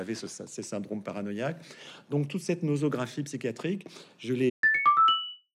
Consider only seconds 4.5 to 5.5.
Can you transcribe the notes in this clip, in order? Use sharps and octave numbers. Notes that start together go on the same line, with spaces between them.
A6
C#7
D6
E6
F#7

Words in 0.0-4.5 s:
avait ce, ces syndromes paranoïaques. Donc toute cette nosographie psychiatrique, je l'ai